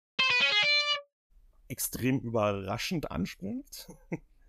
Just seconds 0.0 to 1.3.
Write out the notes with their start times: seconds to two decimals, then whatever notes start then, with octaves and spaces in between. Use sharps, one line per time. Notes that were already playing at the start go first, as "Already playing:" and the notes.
0.20 C5
0.31 B4
0.41 C#4
0.52 G#4
0.63 D5